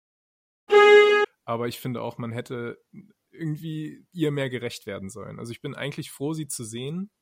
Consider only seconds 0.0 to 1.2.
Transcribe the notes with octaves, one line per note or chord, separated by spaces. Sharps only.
G#4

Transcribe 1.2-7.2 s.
Aber ich finde auch, man hätte irgendwie ihr mehr gerecht werden sollen. Also ich bin eigentlich froh, sie zu sehen.